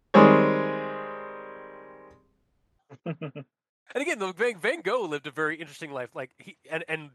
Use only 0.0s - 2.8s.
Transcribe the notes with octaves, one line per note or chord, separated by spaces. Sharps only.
D#3 G3 G#3 C4 G#4 C#5